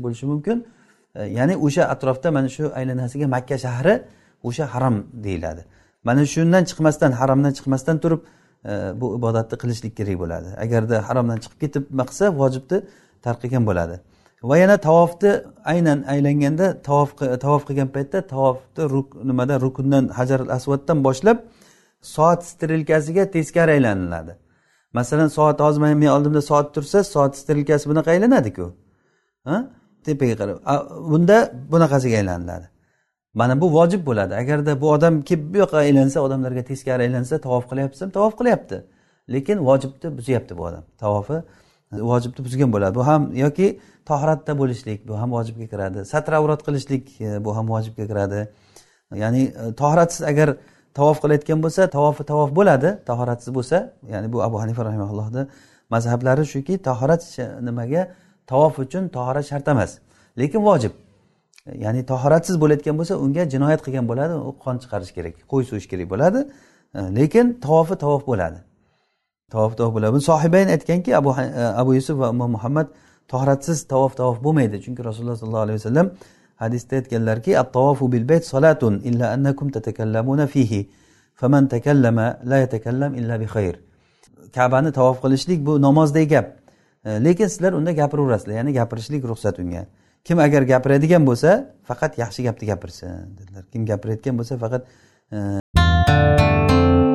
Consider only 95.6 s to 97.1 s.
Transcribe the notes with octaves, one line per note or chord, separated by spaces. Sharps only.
E2 G2 F4
F2 A2 D3
E2 G2 A3
F2 C4